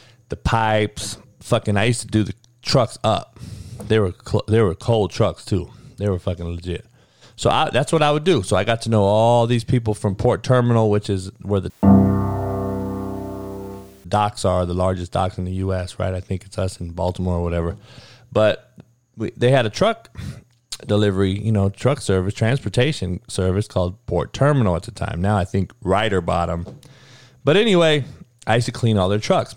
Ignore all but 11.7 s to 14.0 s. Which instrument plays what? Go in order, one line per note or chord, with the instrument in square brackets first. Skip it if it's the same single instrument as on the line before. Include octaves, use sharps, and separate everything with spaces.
[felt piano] C2 G2